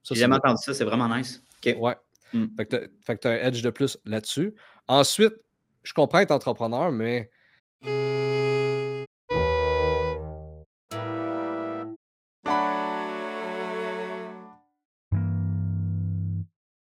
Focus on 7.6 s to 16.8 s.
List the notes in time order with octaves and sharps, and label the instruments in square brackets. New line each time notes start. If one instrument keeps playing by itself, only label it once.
[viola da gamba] C3 G#4
[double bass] D#2 D#3 [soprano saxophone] B4
[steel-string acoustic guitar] A2 [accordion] G3 A#3 B3 [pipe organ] E5
[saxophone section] F#3 A3 [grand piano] D4 F#5 B5
[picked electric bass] G2 E3 A#3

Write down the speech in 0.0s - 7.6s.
J'ai jamais entendu ça, c'est vraiment nice. Ouais. Hmm. Fait que tu as, un edge de plus là-dessus. Ensuite, je comprends être entrepreneur, mais